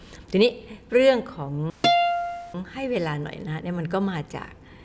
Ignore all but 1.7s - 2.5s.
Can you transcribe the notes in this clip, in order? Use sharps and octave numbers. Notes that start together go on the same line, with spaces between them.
F5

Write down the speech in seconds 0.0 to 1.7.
ทีนี้เรื่องของ